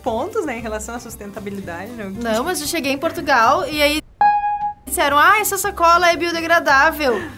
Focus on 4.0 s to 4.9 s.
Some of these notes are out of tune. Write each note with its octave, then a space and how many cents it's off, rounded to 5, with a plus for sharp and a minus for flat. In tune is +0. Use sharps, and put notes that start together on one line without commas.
G#5 -10